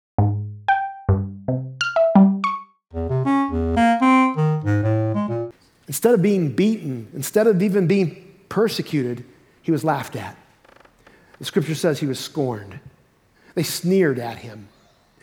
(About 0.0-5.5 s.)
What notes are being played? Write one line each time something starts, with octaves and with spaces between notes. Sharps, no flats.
G#2
G5
G2
C3
F6
E5
G3
C#6
E2
C3
C#4
E2
A#3
C4
D#3
G#2
A2
G#3
A#2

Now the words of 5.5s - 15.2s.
instead of being beaten, instead of even being persecuted, he was laughed at. The scripture says he was scorned. They sneered at him.